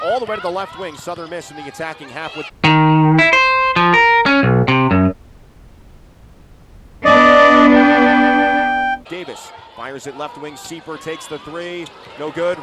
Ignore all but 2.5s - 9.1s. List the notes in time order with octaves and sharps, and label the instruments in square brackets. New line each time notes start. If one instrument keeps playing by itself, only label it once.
[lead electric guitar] D#3
E4
C5
F3
A#4
C#4
B1
C3
F#2
[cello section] B3 D4 [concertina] D5 D#5
[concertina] G5